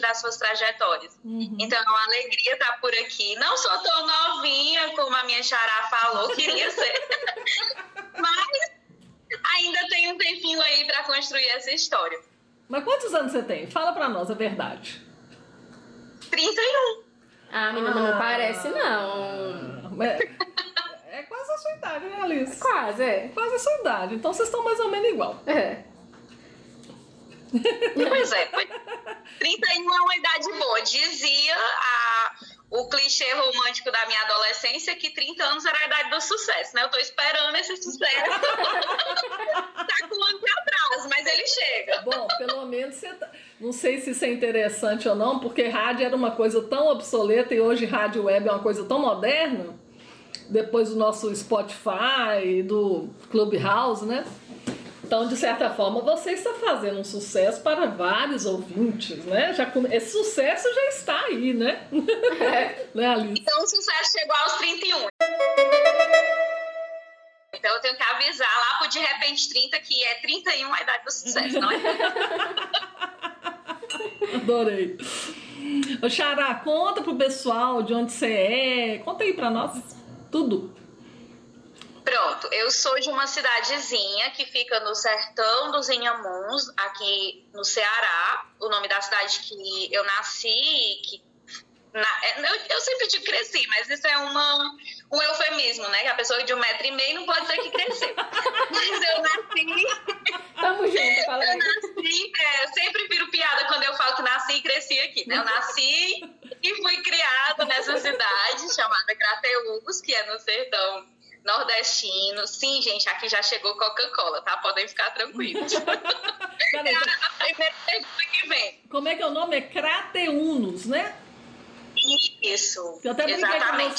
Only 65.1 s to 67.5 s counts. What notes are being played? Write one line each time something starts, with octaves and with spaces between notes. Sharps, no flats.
E5
C#5
C#5
D5
E5
E5
E5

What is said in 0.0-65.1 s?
das suas trajetórias. Então é uma alegria estar por aqui. Não sou tão novinha como a minha xará falou, queria ser. Mas ainda tem um tempinho aí para construir essa história. Mas quantos anos você tem? Fala pra nós a verdade. 31. Ah, menina, não parece não. É, é quase a sua idade, né, Alice? Quase, é. Quase a sua idade. Então vocês estão mais ou menos igual. É. Pois é, foi- 31 é uma idade boa. Dizia a, o clichê romântico da minha adolescência que 30 anos era a idade do sucesso, né? Eu tô esperando esse sucesso. tá com um ano de atraso, mas ele chega. Bom, pelo menos você tá... Não sei se isso é interessante ou não, porque rádio era uma coisa tão obsoleta e hoje rádio web é uma coisa tão moderna. Depois do nosso Spotify, do Clubhouse, né? Então, de certa forma, você está fazendo um sucesso para vários ouvintes, né? Já come- Esse sucesso já está aí, né? né, Alice? Então o sucesso chegou aos 31.